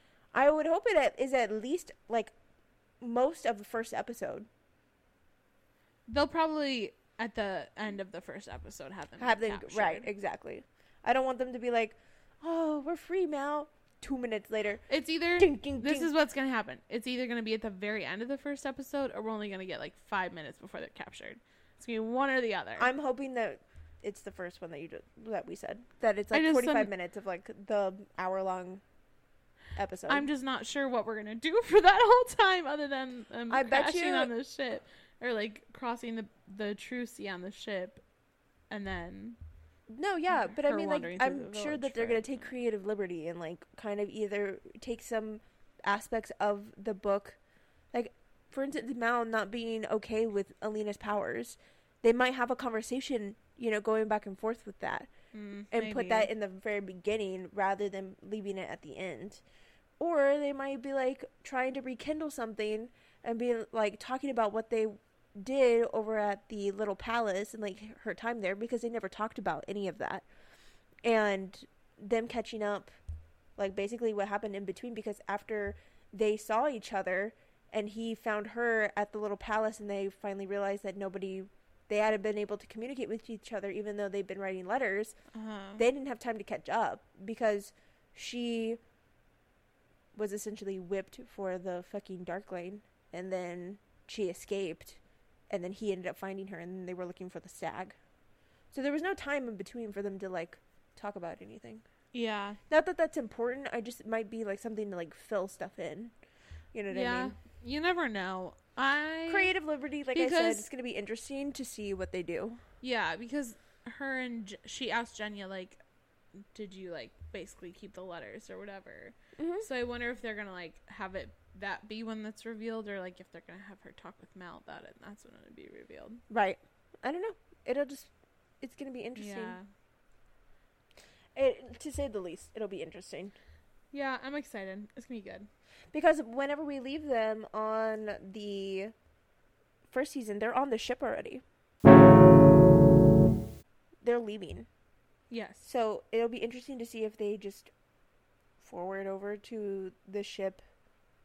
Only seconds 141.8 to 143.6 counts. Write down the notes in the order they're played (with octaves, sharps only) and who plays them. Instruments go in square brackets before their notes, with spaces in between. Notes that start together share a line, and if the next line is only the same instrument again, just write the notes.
[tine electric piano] A1 D2 A2 C#3 F#3 A3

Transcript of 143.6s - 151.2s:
They're leaving. Yes. So it'll be interesting to see if they just forward over to the ship